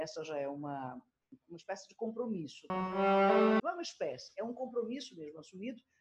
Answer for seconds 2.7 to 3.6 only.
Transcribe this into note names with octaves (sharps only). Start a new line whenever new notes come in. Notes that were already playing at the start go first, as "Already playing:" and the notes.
Already playing: F#3
G3
A3